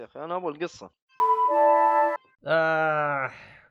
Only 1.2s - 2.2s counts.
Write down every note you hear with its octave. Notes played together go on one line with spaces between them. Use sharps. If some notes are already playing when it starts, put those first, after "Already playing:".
Already playing: A4 B5
E4 D5 A5